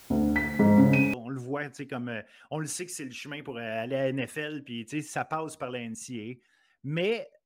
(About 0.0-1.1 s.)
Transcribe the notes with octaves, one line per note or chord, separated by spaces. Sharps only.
D2
B6
G#2
C#3
D#7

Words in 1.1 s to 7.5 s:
On le voit, comme euh, on le sait que c'est le chemin pour aller à la NFL, puis ça passe par la NCAA. Mais